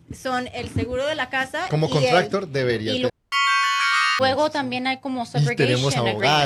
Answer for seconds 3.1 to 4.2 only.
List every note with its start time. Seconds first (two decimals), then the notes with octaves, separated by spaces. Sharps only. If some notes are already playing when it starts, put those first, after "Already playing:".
3.32 C#6 F6 B6 C#7 F7 G7
3.45 C#6 G6 E7
3.62 F#6 A6 F#7
3.79 D6 F6 G#6 A#6 C#7 D7
3.92 D6 D#6 F#6 A#6 C7 E7
4.03 F7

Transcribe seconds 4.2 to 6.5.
luego también hay como tenemos subrogation abogada, agreements.